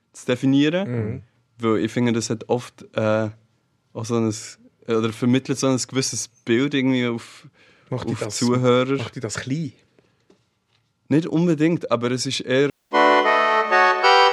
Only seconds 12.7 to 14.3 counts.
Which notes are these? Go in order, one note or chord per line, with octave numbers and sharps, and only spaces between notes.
A3 D4 F#4 B4 C6
A3 A4 D#5
F#4 C#5 D#5 A5
G4 B4 F#5 E6 F6 G6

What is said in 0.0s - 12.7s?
zu definieren, weil ich finde, das hat oft äh, auch so ein, oder vermittelt so ein gewisses Bild irgendwie auf, Macht auf das, Zuhörer. macht dich das klein? Nicht unbedingt, aber es ist eher.